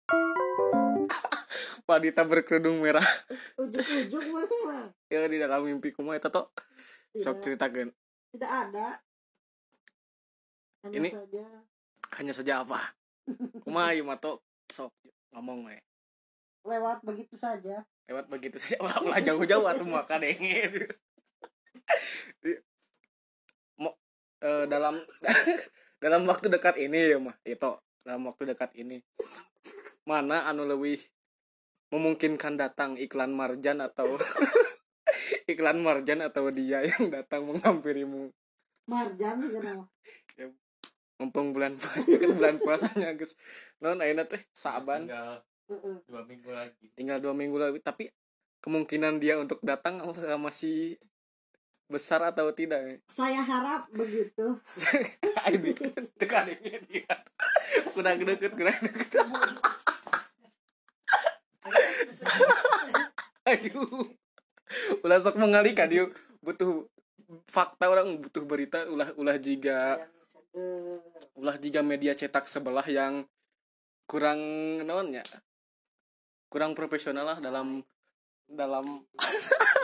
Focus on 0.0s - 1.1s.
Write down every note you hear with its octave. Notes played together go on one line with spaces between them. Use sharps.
E4 E5 C#6 F6
F#4 C5 B5
G4 B4 D5
A3 C#4 F5
D4 G4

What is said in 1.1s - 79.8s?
wanita berkerudung merah Ujuk-ujuk mana? ya di dalam mimpi kumaha eta Toto. Sok ceritakan. tidak ada. Hanya Ini- saja Hanya saja apa? Kumaha ieu mah sok ngomong we. lewat begitu saja. lewat begitu saja ulah ulah jauh-jauh atuh mah kadenge Di- mau eh, dalam dalam waktu dekat ini ya mah itu dalam waktu dekat ini mana anu lebih memungkinkan datang iklan marjan atau iklan marjan atau dia yang datang menghampirimu Marjan nama. mumpung bulan puasa kan bulan puasanya guys non ayeuna teh saban tinggal Heeh. dua minggu lagi tinggal dua minggu lagi tapi kemungkinan dia untuk datang masih besar atau tidak ya? Saya harap begitu. ini tekan ini dia kurang deket kurang deket ayo ulah sok mengalihkan yuk butuh fakta orang butuh berita ulah ulah jika ulah jika media cetak sebelah yang kurang naonnya kurang profesional lah dalam dalam